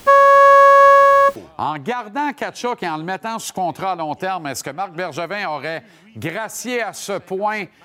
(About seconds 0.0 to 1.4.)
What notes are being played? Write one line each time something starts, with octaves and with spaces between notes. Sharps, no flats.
C#5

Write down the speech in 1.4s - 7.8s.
En gardant Kachuk et en le mettant sous contrat à long terme, est-ce que Marc Bergevin aurait gracié à ce point